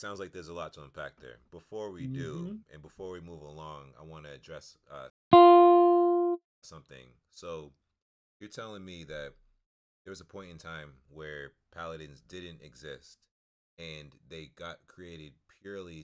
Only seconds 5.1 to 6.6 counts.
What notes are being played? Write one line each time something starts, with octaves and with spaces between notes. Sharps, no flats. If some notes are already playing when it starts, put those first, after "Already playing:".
F4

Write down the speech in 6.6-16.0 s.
something. So, you're telling me that there was a point in time where paladins didn't exist, and they got created purely